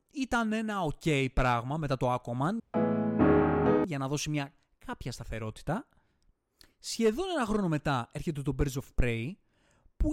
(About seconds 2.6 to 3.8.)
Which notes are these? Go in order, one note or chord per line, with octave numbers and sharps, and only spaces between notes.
A2 E3 G#3 B3 E4
E1 E2 D#3 G#3 C#4
B2 G#3 B3 D#4 G#4